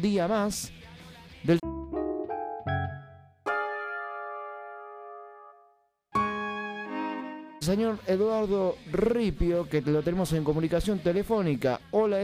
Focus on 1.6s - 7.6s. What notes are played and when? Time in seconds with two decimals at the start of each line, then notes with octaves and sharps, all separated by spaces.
1.63 C#2 E4
1.92 D#4 F4 F#4 G#4 D#5
2.29 A4 F5 G5 G#5
2.66 F#2 C#3 E5 F#5 G5 G#6
3.46 G#4 D5 F5
6.15 G#3 G#5 C#6
6.87 C4 D#4
7.22 D#4